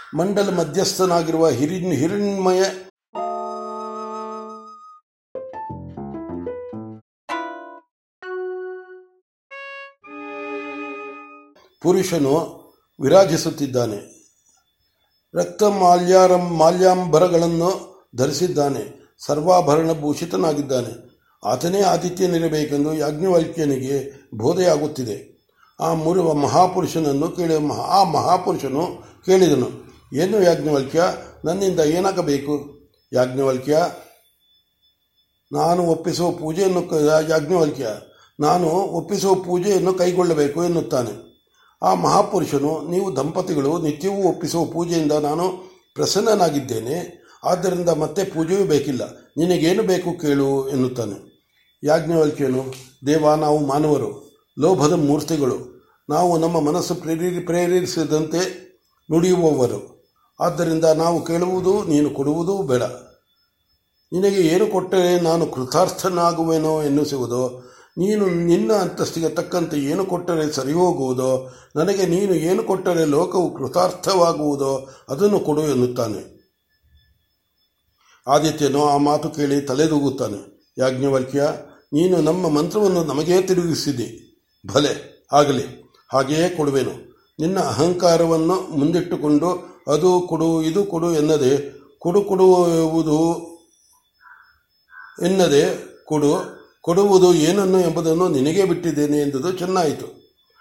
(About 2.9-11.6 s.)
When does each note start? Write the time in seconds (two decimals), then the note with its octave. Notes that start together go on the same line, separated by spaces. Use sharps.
3.15 A3 F#4 D#5 F5 A5 A#5 D#6
5.35 C5
5.53 A5
5.70 F1
5.97 C#2
6.14 E4
6.29 F2
6.46 B4
6.73 A2
7.29 D4 E4 F4 B4
8.22 F#4 F#6
9.51 C#5
10.04 D4 G#4 D#6